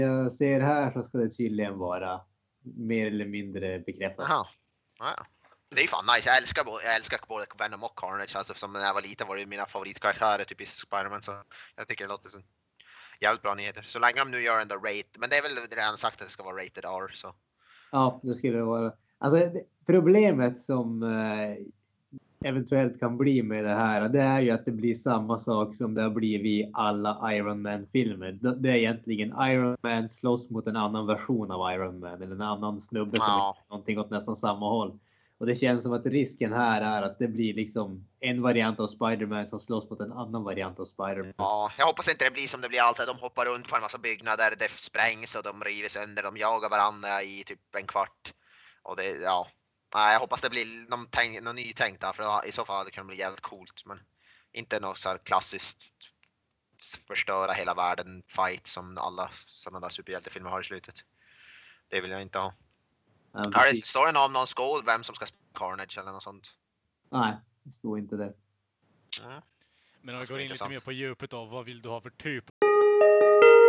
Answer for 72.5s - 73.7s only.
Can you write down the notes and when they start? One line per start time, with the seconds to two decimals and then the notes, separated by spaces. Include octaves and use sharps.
72.62 G#4
72.81 G#4
73.01 D#5
73.21 G#4
73.42 A#4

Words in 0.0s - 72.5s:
jag ser här så ska det tydligen vara mer eller mindre bekräftat. Jaha. Ja, ja. Det är fan nice. Jag älskar, jag älskar både Venom och Carnage. Alltså, som när jag var liten var det mina favoritkaraktärer typ i Spiderman. Så jag tycker det låter som jävligt bra nyheter. Så länge de nu gör en rate. Men det är väl redan sagt att det ska vara rated R. Så. Ja, det skulle det vara. Alltså problemet som eh, eventuellt kan bli med det här, det är ju att det blir samma sak som det har blivit i alla Iron Man-filmer. Det det är egentligen Iron Man slåss mot en annan version av Iron Man eller en annan snubbe som Ja. är någonting åt nästan samma håll. Och det känns som att risken här är att det blir liksom en variant av Spider-Man som slåss mot en annan variant av Spider-Man. Ja, jag hoppas inte det blir som det blir alltid. De hoppar runt på en massa byggnader, det sprängs och de river sönder. De jagar varandra i typ en kvart. Och det, ja. Nej, jag hoppas det blir någon, tänk, någon nytänkt där. För i så fall hade det kunnat bli jävligt coolt. Men inte något så här klassiskt förstöra hela världen fight som alla sådana där superhjältefilmer har i slutet. Det vill jag inte ha. Ja, det, står det någon om någon skål vem som ska spela Carnage eller något sånt? Nej, det står inte det. Mm. Men om vi går in lite mer på djupet av vad vill du ha för typ